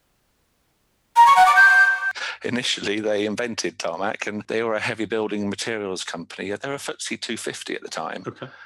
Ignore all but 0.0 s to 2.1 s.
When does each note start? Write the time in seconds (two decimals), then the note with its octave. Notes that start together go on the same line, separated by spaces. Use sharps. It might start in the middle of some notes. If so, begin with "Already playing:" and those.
1.16 A#5
1.26 C#6
1.36 F#5
1.46 D6
1.56 G6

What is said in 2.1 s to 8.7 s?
initially, they invented tarmac, and they were a heavy building materials company. They were a FTSE 250 at the time. Okay.